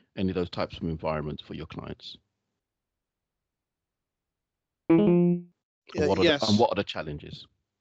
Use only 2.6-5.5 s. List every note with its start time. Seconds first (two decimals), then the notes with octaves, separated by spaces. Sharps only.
4.90 E3
4.98 G#3
5.07 F3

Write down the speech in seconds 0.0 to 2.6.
any of those types of environments for your clients?